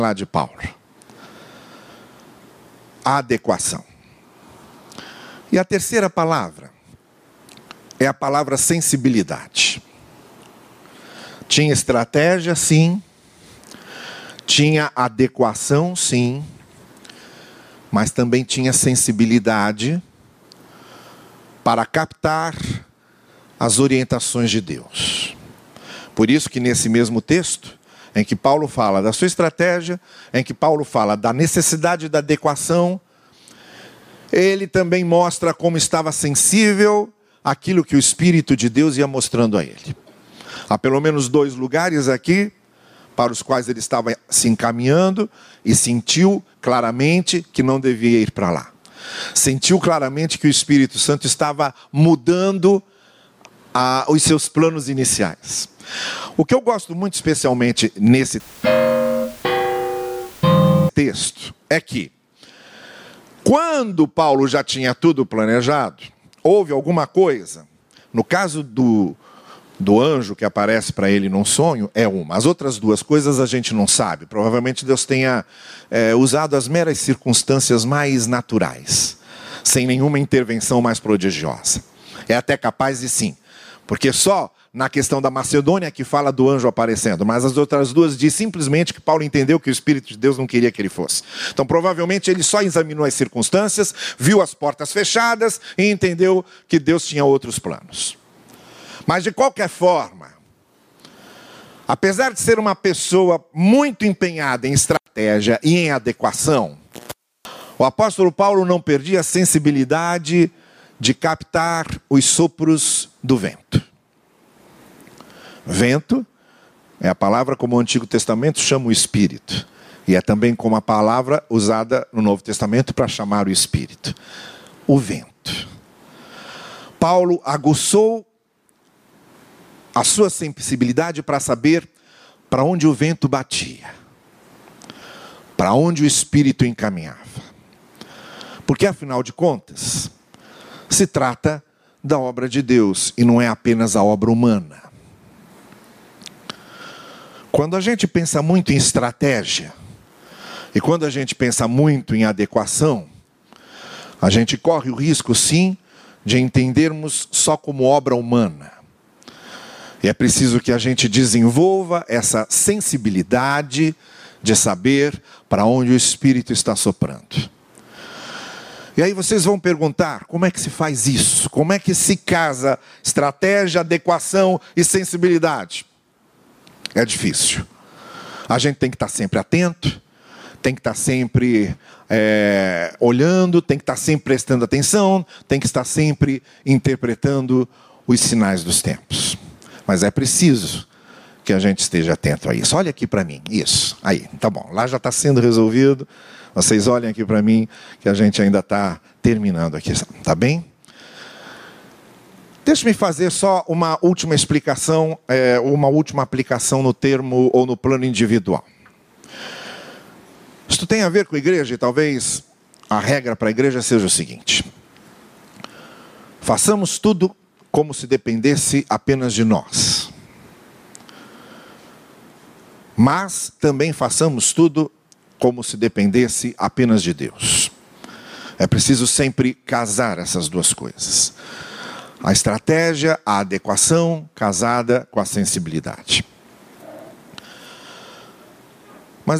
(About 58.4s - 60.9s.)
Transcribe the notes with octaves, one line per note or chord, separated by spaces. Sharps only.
A#3 C5 D#5
F#4 A#4 B4 G5
G2 D#3 F3 C5